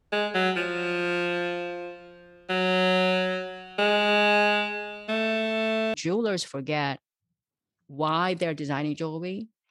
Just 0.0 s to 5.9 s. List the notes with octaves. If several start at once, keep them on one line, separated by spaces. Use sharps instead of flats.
G#3
F#3
F3
F#3
G#3
A3